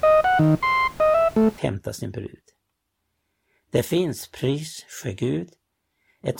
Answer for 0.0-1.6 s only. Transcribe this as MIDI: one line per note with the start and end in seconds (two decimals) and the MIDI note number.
0.03 0.20 75
0.24 0.38 78
0.39 0.55 51
0.63 0.87 84
1.00 1.14 75
1.14 1.28 76
1.36 1.48 57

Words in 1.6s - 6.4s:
hämta sin brud. Det finns pris för Gud, ett